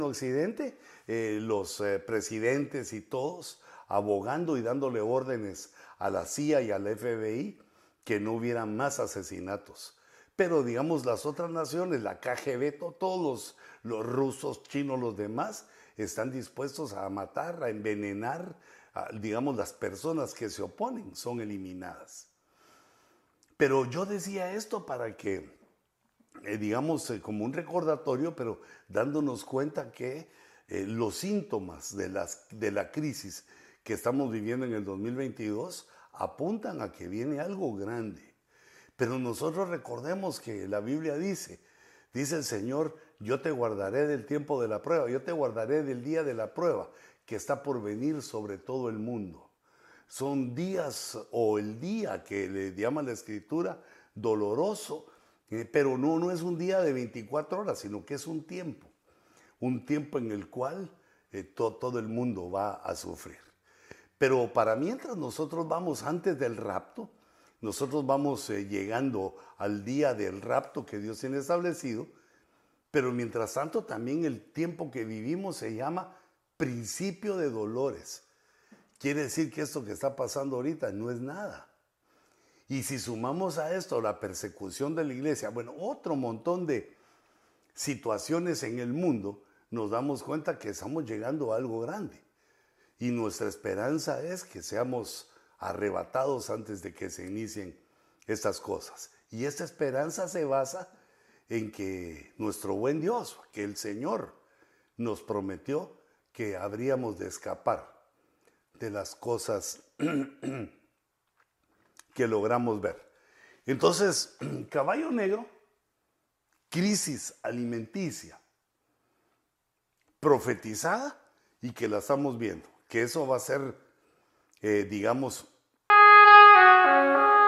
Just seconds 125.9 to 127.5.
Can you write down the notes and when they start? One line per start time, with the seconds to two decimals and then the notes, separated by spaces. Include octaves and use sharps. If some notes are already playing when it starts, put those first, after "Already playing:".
Already playing: G#4
126.26 G#4
126.55 F#4
126.86 C#4
127.16 G#4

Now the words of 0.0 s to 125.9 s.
Occidente, los presidentes y todos, abogando y dándole órdenes a la CIA y al FBI que no hubiera más asesinatos. Pero digamos las otras naciones, la KGB, todos los rusos, chinos, los demás, están dispuestos a matar, a envenenar, digamos, las personas que se oponen son eliminadas. Pero yo decía esto para que, eh, digamos, eh, como un recordatorio, pero dándonos cuenta que eh, los síntomas de, las, de la crisis que estamos viviendo en el 2022 apuntan a que viene algo grande. Pero nosotros recordemos que la Biblia dice, dice el Señor, yo te guardaré del tiempo de la prueba, yo te guardaré del día de la prueba que está por venir sobre todo el mundo. Son días o el día que le llama la escritura doloroso, eh, pero no, no es un día de 24 horas, sino que es un tiempo, un tiempo en el cual eh, todo el mundo va a sufrir. Pero para mientras nosotros vamos antes del rapto, nosotros vamos eh, llegando al día del rapto que Dios tiene establecido, pero mientras tanto también el tiempo que vivimos se llama principio de dolores. Quiere decir que esto que está pasando ahorita no es nada. Y si sumamos a esto la persecución de la iglesia, bueno, otro montón de situaciones en el mundo, nos damos cuenta que estamos llegando a algo grande. Y nuestra esperanza es que seamos arrebatados antes de que se inicien estas cosas. Y esta esperanza se basa en que nuestro buen Dios, que el Señor, nos prometió que habríamos de escapar de las cosas que logramos ver. Entonces, caballo negro, crisis alimenticia, profetizada y que la estamos viendo, que eso va a ser, eh, digamos,